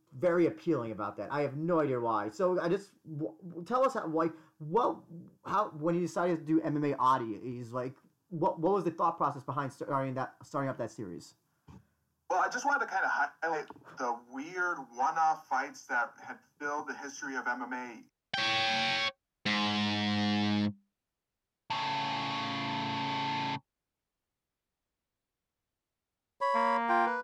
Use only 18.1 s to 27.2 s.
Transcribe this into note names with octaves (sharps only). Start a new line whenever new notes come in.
C#5 G5
G#2
A2 C#3
C#5 B5
A#3
F4 G5
B4